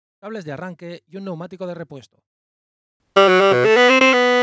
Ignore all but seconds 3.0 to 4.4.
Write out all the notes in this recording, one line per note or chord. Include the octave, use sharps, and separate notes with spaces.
G3
F#3
G3
B2
A3
B3
C4
C4
B3